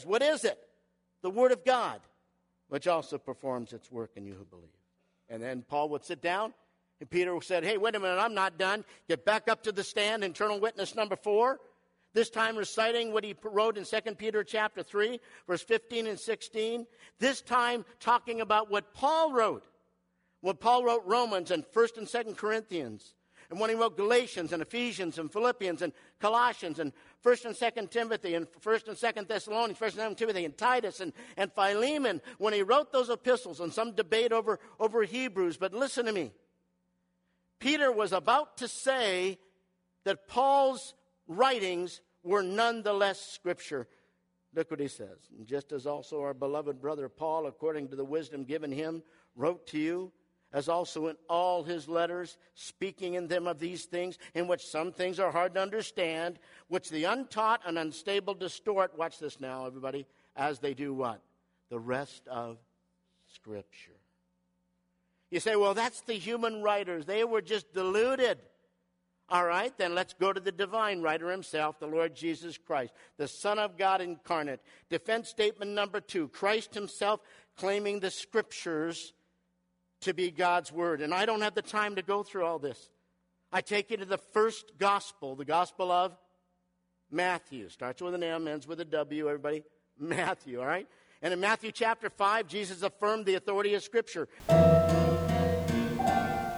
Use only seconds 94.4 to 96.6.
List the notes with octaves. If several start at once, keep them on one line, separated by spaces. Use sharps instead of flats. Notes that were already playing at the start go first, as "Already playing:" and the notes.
F2 E3 A#3 F4 E5
F2 E3 A#3 F4
F2 E3 A#3 F4
A#2 A3 D4
G5
A#2 A3 D4 F5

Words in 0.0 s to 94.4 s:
What is it? The word of God, which also performs its work in you who believe. And then Paul would sit down, and Peter said, Hey, wait a minute, I'm not done. Get back up to the stand, internal witness number four. This time reciting what he wrote in 2 Peter chapter 3, verse 15 and 16. This time talking about what Paul wrote. What Paul wrote Romans and 1st and 2nd Corinthians. And when he wrote Galatians and Ephesians and Philippians and Colossians and 1st and 2nd Timothy and 1st and 2nd Thessalonians, 1st and 2nd Timothy and Titus and, and Philemon, when he wrote those epistles and some debate over, over Hebrews, but listen to me. Peter was about to say that Paul's writings were nonetheless scripture. Look what he says. Just as also our beloved brother Paul, according to the wisdom given him, wrote to you, as also in all his letters, speaking in them of these things, in which some things are hard to understand, which the untaught and unstable distort, watch this now, everybody, as they do what? The rest of Scripture. You say, well, that's the human writers. They were just deluded. All right, then let's go to the divine writer himself, the Lord Jesus Christ, the Son of God incarnate. Defense statement number two Christ himself claiming the scriptures to be God's word. And I don't have the time to go through all this. I take you to the first gospel, the gospel of Matthew. Starts with an M, ends with a W, everybody. Matthew, all right? And in Matthew chapter 5, Jesus affirmed the authority of Scripture.